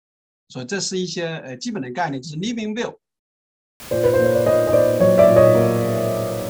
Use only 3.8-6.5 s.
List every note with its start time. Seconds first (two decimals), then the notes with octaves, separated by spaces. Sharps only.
3.91 A#2 C5 D5
4.03 B4
4.14 C5
4.19 A#3
4.24 C#5
4.35 D5
4.45 A#2 C#5 D#5
4.67 D#5
4.73 A#2 C5 D5
5.00 F#3 C#5 D#5
5.18 D5 E5
5.28 A#2
5.36 C#5 D#5
5.54 A#3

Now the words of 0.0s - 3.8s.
所以这是一些呃基本的概念，就是 living will。